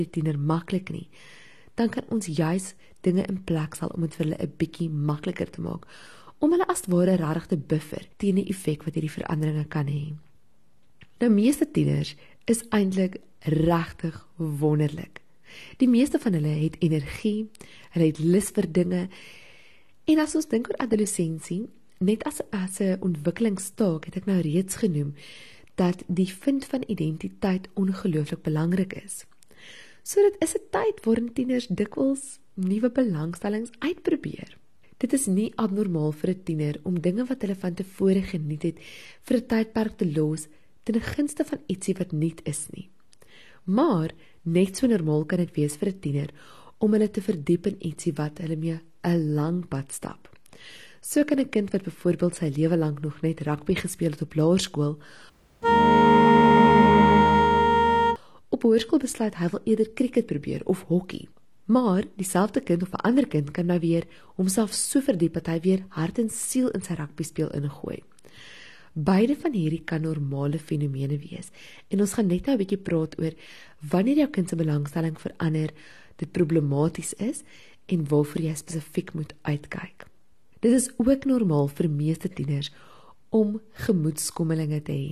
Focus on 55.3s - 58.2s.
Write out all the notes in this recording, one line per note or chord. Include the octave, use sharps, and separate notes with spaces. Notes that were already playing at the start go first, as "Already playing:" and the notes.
D#2 G#3 A#4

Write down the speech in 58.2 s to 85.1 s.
op hoërskool besluit hy wil eerder krieket probeer of hokkie. Maar dieselfde kind of 'n ander kind kan nou weer homself so verdiep dat hy weer hart en siel in sy rugby speel ingooi. Beide van hierdie kan normale fenomene wees. En ons gaan net nou 'n bietjie praat oor wanneer jou kind se belangstelling verander, dit problematies is en waarvoor jy spesifiek moet uitkyk. Dit is ook normaal vir meeste tieners om gemoedskommelinge te hê.